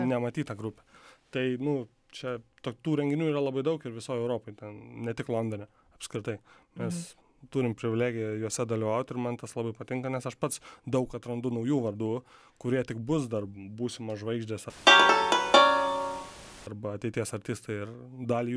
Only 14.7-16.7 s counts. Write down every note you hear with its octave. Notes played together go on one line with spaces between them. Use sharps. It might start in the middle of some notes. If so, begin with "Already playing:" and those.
F#3 C#4 G4
B4
A4
B4
F#3 C#4 D5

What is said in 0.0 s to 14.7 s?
taip. nematytą grupę. Tai, nu, čia tų renginių yra labai daug ir visoje Europoje, ten, ne tik Londone apskritai. Mes mhm turim privilegiją juose dalyvauti ir man tas labai patinka, nes aš pats daug atrandu naujų vardų, kurie tik bus dar būsimas žvaigždės